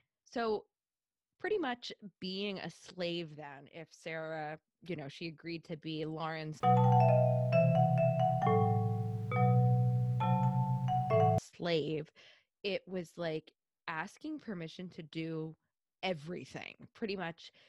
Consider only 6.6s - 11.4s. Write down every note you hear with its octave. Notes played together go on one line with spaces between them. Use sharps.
B2 F#3 F#5
A5
G5
F#5
E5
D#5
C3 E3 E5
F#5
E5
F#5
A2 F#3 G5
B2 F#3
C3 F#3 A5
A5
F#5
A2 E3 E5
F#5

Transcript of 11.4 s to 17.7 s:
slave, it was like asking permission to do everything pretty much